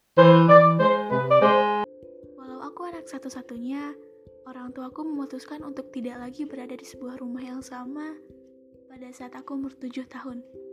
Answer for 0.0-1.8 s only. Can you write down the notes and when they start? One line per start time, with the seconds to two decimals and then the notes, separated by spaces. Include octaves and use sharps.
0.18 E3 C5
0.49 E3 D5
0.80 G#3 C5
1.11 C3 B4
1.30 D5
1.42 G#3 C5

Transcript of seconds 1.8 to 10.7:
Walau aku anak satu-satunya, orang tuaku memutuskan untuk tidak lagi berada di sebuah rumah yang sama pada saat aku umur 7 tahun,